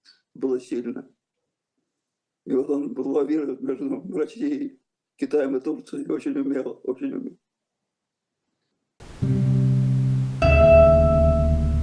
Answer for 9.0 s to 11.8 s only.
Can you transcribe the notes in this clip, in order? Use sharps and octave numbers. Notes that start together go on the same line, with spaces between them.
C3 G3
D1 D#2 C#3 E5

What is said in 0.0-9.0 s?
Было сильно. И вот он лавирует между Россией, Китаем и Турцией. Очень умел, очень умел.